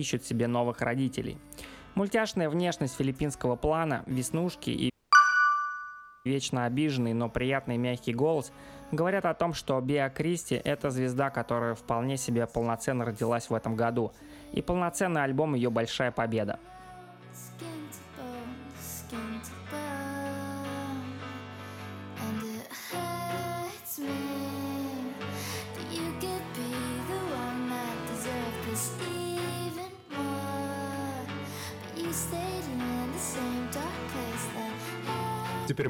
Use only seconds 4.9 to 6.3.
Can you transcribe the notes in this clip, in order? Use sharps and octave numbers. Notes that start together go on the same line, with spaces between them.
D6 F#6